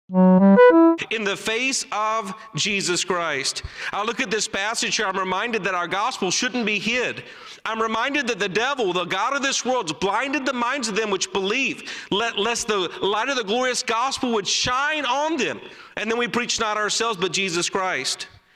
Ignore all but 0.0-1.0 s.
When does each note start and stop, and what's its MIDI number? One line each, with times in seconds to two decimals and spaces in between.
0.12 0.35 54
0.40 0.52 55
0.57 0.68 71
0.72 0.90 64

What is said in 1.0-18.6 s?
in the face of Jesus Christ. I look at this passage here, I'm reminded that our gospel shouldn't be hid. I'm reminded that the devil, the God of this world, blinded the minds of them which believe, lest the light of the glorious gospel would shine on them. And then we preach not ourselves, but Jesus Christ.